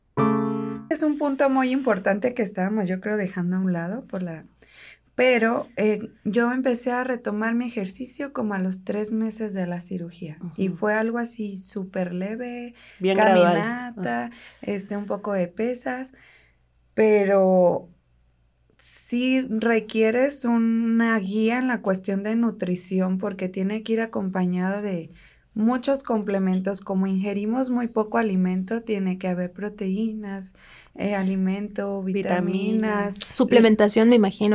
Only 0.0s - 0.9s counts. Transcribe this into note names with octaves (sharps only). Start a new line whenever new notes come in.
C#3 A3 D6